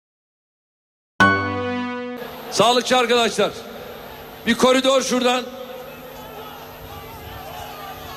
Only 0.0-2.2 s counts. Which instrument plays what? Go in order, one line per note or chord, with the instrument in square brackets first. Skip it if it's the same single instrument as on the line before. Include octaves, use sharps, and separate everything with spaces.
[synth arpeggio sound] G2 [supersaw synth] B3 [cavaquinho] C#6 [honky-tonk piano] F#6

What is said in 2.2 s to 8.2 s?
Sağlıkçı arkadaşlar. Bir koridor şuradan.